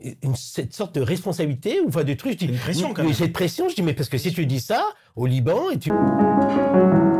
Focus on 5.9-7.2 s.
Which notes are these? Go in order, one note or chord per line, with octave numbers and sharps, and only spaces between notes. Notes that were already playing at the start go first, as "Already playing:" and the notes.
Already playing: E3 G#3
C#3
G#3
C#4
C#4
F#3
E2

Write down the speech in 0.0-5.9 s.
une, cette sorte de responsabilité ou enfin de trucs. Je dis, Une pression, quand même. cette pression, je dis, mais parce que si tu dis ça au Liban et tu